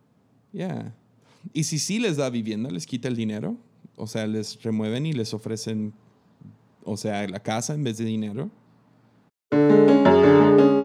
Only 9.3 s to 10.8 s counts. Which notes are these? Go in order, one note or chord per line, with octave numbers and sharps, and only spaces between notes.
D3 A4
G#3
C#4
F#2 G#4
D3
G#3
C#4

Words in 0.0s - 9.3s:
Ya. Y si sí les da vivienda, les quita el dinero. O sea, les remueven y les ofrecen, o sea, la casa en vez de dinero.